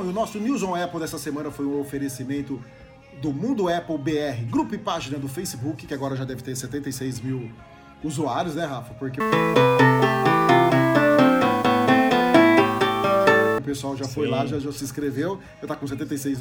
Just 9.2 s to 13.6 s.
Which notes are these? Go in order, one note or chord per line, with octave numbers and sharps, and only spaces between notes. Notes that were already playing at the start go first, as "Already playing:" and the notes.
Already playing: A3
E3 B4
C3 B4
C3 A4
A3 G4
E3 G4
C3 F4
C3 E4
A3 D4
F3 C4
A2 B3
A2 B3
A3 C4
F3 B3
A2 E4
A2 G4
A2 G4
G3
A2 A4